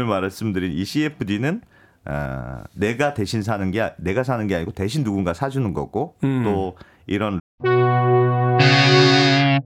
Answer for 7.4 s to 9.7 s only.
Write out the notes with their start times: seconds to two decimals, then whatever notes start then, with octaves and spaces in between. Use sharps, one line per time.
7.64 B2 F#4
8.59 C#3 B3 D4 G#4